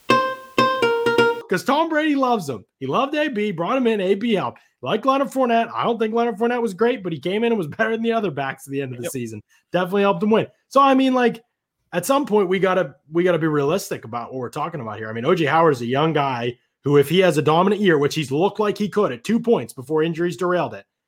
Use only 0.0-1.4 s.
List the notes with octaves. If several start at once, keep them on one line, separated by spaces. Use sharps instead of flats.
C5
C5
A#4
A#4
A#4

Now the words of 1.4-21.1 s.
Because Tom Brady loves him. He loved AB, brought him in. AB helped. Like Leonard Fournette. I don't think Leonard Fournette was great, but he came in and was better than the other backs at the end of the Yep. season. Definitely helped him win. So I mean, like at some point we gotta we gotta be realistic about what we're talking about here. I mean, OJ Howard is a young guy who, if he has a dominant year, which he's looked like he could at two points before injuries derailed it,